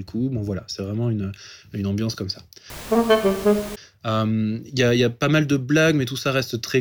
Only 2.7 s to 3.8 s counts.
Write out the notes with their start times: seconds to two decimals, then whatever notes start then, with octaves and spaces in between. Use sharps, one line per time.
2.91 A3
2.96 A#3
3.09 A3
3.24 G3
3.45 G#3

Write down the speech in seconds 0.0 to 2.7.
coup. Bon voilà, c'est vraiment une, ambiance comme ça.